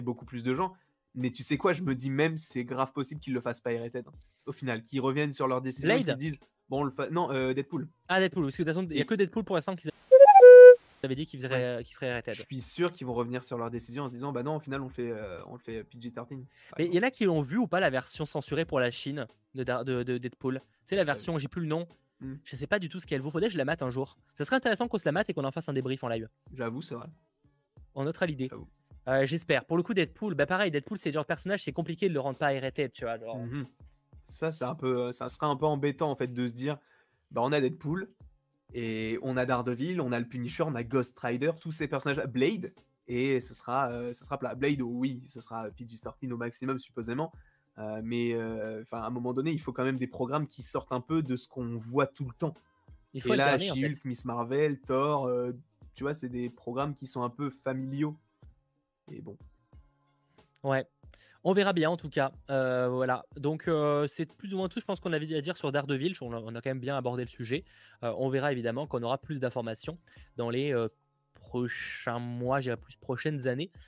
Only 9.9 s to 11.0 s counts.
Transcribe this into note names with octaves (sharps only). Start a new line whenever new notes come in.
C5
C#5
G#5
G5
B4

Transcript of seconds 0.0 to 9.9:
beaucoup plus de gens. Mais tu sais quoi, je me dis même c'est grave possible qu'ils le fassent pas R-rated. Hein. Au final, qu'ils reviennent sur leur décision et qu'ils disent Bon, le non, euh, Deadpool. Ah, Deadpool, parce que de toute façon, il n'y a que Deadpool pour l'instant qu'ils